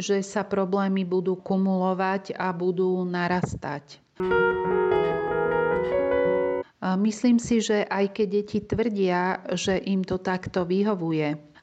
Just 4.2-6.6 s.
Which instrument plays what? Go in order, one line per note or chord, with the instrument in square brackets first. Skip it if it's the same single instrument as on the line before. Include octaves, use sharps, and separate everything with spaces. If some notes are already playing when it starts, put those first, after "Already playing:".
Already playing: [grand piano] F#3
A#4
F#3
A#4
F#3
G#4
E3 G#4
G#4
E3
G#4
A#4
B3
A#4
F#3 B4
C#5
C#4
B4
F#3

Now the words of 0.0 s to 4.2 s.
že sa problémy budú kumulovať a budú narastať.